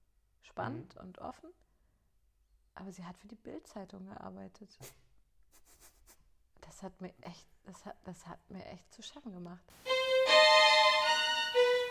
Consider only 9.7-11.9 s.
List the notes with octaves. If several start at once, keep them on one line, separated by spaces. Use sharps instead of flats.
C5
D#5 A5 C6
A#5 F#6
B4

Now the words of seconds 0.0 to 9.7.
spannend und offen. Aber sie hat für die Bild-Zeitung gearbeitet. Das hat mir echt, das hat, das hat mir echt zu schaffen gemacht.